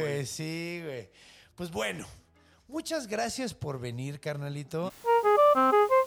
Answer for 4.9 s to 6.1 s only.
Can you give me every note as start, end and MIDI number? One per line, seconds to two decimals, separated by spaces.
5.07 5.18 70
5.24 5.35 68
5.37 5.54 74
5.55 5.71 60
5.72 5.84 68
5.91 6.00 72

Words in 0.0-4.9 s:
güey, sí, güey. Pues bueno. Muchas gracias por venir, carnalito.